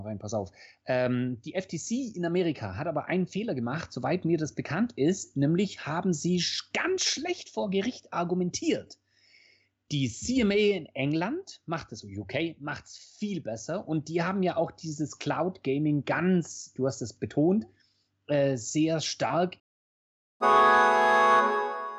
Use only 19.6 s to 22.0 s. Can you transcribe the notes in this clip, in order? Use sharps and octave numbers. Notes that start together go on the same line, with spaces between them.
A3 B3 F#4 G#4 C#5 D#6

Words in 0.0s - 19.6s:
ein, pass auf. Ähm, die FTC in Amerika hat aber einen Fehler gemacht, soweit mir das bekannt ist, nämlich haben sie ganz schlecht vor Gericht argumentiert. Die CMA in England macht es, UK macht es viel besser und die haben ja auch dieses Cloud Gaming ganz, du hast es betont, äh, sehr stark